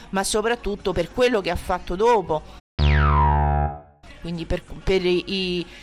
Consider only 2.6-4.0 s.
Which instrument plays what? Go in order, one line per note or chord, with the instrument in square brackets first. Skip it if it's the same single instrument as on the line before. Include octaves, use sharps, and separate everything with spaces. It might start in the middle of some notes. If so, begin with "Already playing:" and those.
[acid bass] D2